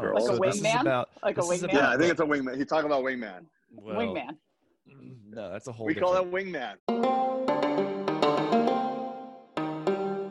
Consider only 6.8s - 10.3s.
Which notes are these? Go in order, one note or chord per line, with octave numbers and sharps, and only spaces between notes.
A#3
C4
D3 D4
D3 D4
G3
D#3
D3
D#3
A#3
C4
D#3
G3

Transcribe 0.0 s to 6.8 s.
girls? Like a So this is wingman? about- Like a wingman? about- yeah, I think it's a wingman. He's talking about wingman. well, wingman? No, that's a whole. We call that wingman.